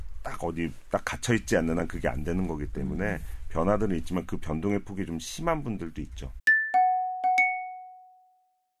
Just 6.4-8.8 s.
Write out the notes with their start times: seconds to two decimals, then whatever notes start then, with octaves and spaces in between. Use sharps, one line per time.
6.47 A6
6.74 F#5
7.24 F#5
7.38 C#7